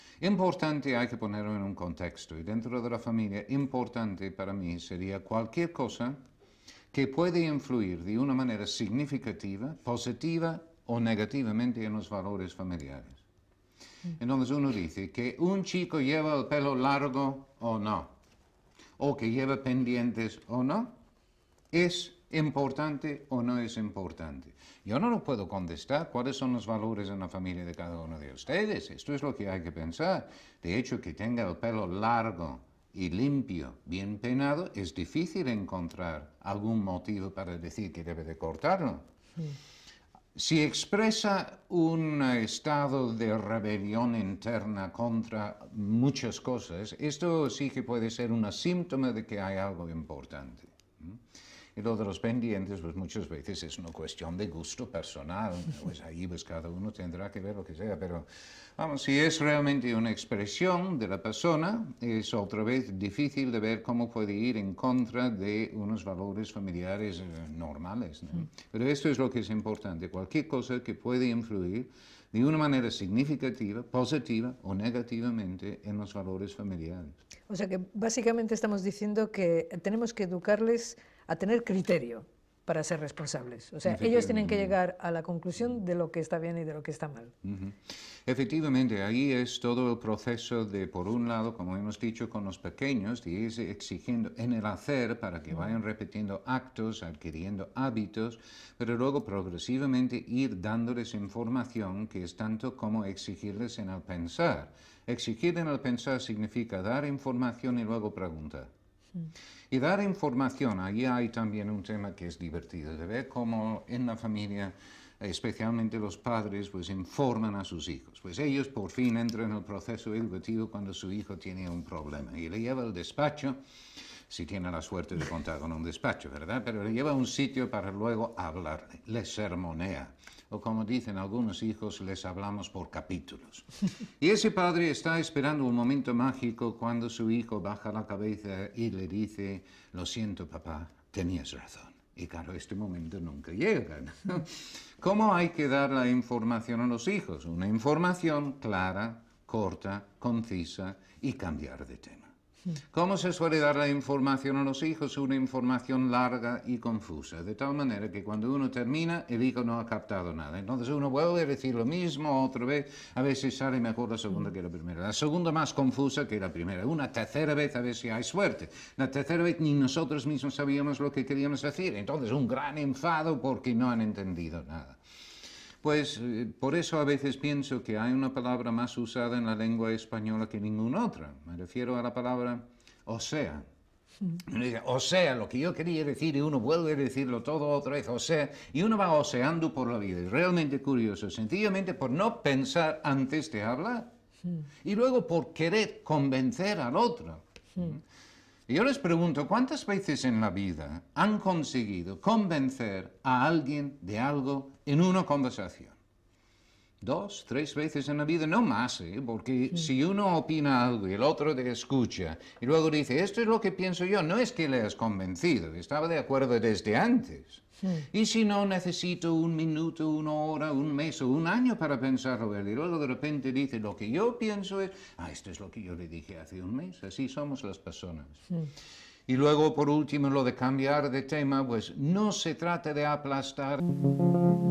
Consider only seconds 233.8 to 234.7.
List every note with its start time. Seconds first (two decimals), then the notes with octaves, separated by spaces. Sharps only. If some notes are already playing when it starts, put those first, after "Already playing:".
Already playing: F3
233.89 C#3
234.04 C#3
234.20 F3
234.34 F3
234.49 G#3